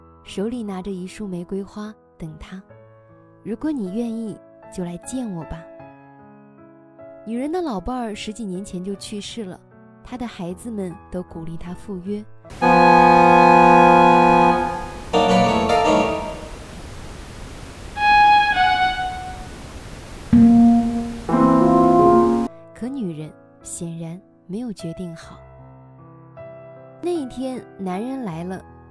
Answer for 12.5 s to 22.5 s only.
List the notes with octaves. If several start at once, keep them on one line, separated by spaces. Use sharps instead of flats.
F3 B3 G#5
F#2 F#3 A#3 D4 D#4
A#3 C#4 B4 C#5 D5
E2 A3 C#5
A4 A#4 D5 D#5 F5
D#3 E3 G3 A3 C#4 D#4
G#5
F#5
A#3
E3 A#3 C4
F4
C#3 A#3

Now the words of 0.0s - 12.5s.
手里拿着一束玫瑰花等他。如果你愿意，就来见我吧。女人的老伴儿十几年前就去世了，她的孩子们都鼓励她赴约，